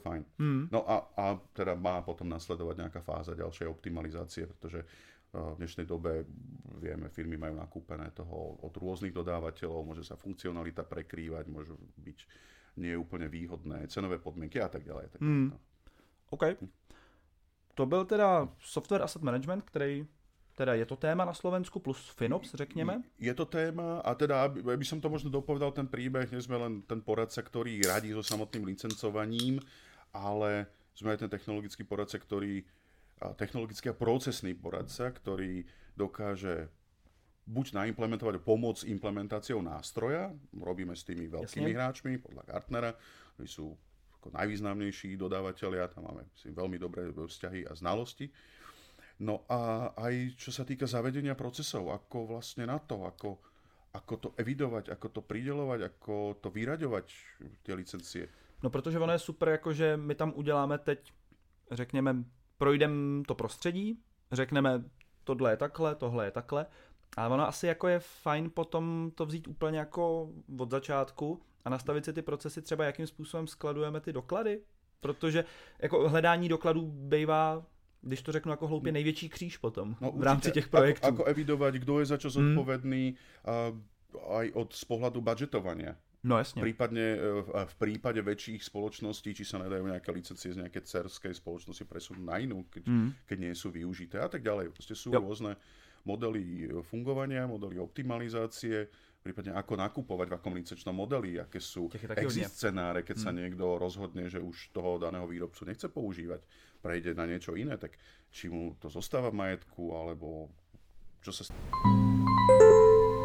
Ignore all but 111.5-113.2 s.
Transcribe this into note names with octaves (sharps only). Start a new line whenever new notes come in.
C6
A2 G3 C4 B5
C6
B5
C5
A4
A4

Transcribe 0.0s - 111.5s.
fajn. Mm. No a, a teda má potom nasledovať nejaká fáza ďalšej optimalizácie, pretože v dnešnej dobe vieme, firmy majú nakúpené toho od rôznych dodávateľov, môže sa funkcionalita prekrývať, môžu byť nie úplne výhodné cenové podmienky a tak ďalej. Tak mm. no. OK. To byl teda Software Asset Management, který Teda je to téma na Slovensku plus Finops, řekněme? Je to téma a teda, aby, som to možno dopovedal ten príbeh, nie sme len ten poradca, ktorý radí so samotným licencovaním, ale sme aj ten technologický poradca, ktorý technologický a procesný poradca, ktorý dokáže buď naimplementovať, pomôcť implementáciou nástroja, robíme s tými veľkými Jasne. hráčmi, podľa Gartnera, ktorí sú najvýznamnejší dodávateľia, tam máme si veľmi dobré vzťahy a znalosti. No a aj čo sa týka zavedenia procesov, ako vlastne na to, ako, ako to evidovať, ako to pridelovať, ako to vyraďovať, tie licencie. No protože ono je super, jako že my tam uděláme teď, řekněme, projdeme to prostředí, řekneme, tohle je takhle, tohle je takhle, ale ono asi jako je fajn potom to vzít úplně jako od začátku a nastavit si ty procesy třeba, jakým způsobem skladujeme ty doklady, protože jako hledání dokladů bývá když to řeknu jako hloupě, největší kříž potom no, v rámci těch projektů. Ako, ako evidovať, kto je za čo hmm. zodpovedný, mm. aj od z pohľadu budžetovania. No jasne. Prípadne v prípade väčších spoločností, či sa nedajú nejaké licencie z nejaké cerskej spoločnosti presunúť na inú, keď, mm. keď nie sú využité a tak ďalej. Proste sú jo. rôzne modely fungovania, modely optimalizácie, prípadne ako nakupovať v akom licenčnom modeli, aké sú exit scenáre, keď hmm. sa niekto rozhodne, že už toho daného výrobcu nechce používať, prejde na niečo iné, tak či mu to zostáva v majetku, alebo čo sa s